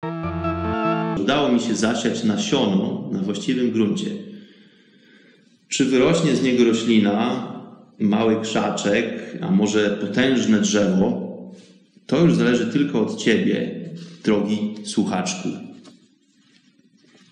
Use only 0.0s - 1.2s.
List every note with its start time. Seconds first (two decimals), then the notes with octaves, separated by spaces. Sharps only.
0.03 E3 A#4
0.23 F2 D5
0.44 E4 E5
0.64 A3
0.73 F5
0.83 E3 E5
0.92 F5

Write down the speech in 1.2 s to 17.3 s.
udało mi się zasiać nasiono na właściwym gruncie. Czy wyrośnie z niego roślina, mały krzaczek, a może potężne drzewo, to już zależy tylko od Ciebie, drogi słuchaczku.